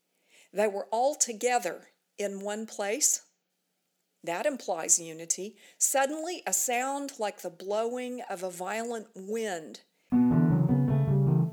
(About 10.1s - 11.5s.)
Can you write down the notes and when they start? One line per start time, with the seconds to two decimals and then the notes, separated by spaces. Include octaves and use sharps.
10.12 B2 B3
10.31 D3 E3
10.50 C#3 F#3
10.69 C#3 B3
10.88 C#3 A3
11.07 C#3 G3
11.26 E3 A3